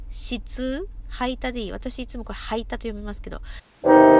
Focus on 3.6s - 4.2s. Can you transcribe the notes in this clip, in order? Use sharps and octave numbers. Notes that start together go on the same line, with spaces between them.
E2 C3 D#3 D#4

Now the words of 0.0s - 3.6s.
質吐いたでいい？私いつもこれ吐いたと読みますけど、